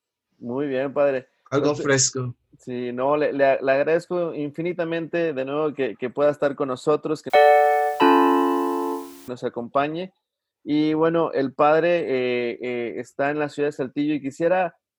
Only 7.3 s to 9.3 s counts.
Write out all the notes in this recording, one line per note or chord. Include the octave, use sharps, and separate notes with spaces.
A4 D5 F#5
C#4 F4 A4 A5 B5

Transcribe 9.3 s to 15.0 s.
nos acompañe. Y bueno, el padre eh, eh, está en la ciudad de Saltillo y quisiera,